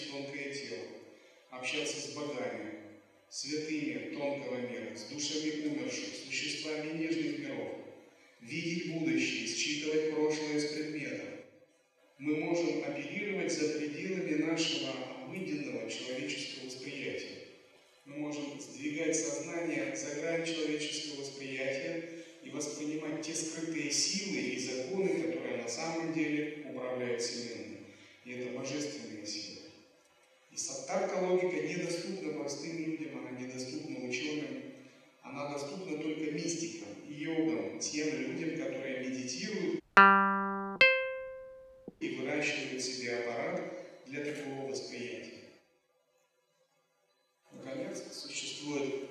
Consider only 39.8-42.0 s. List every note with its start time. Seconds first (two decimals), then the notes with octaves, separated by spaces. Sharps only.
39.97 G3
40.81 C5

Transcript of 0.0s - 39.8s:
в тонкое тело, общаться с богами, святыми тонкого мира, с душами умерших, с существами нежных миров, видеть будущее, считывать прошлое с предметов. Мы можем оперировать за пределами нашего обыденного человеческого восприятия. Мы можем сдвигать сознание за грань человеческого восприятия и воспринимать те скрытые силы и законы, которые на самом деле управляют Вселенной. И это божественные силы. И саттарка логика недоступна простым людям, она недоступна ученым, она доступна только мистикам и йогам, тем людям, которые медитируют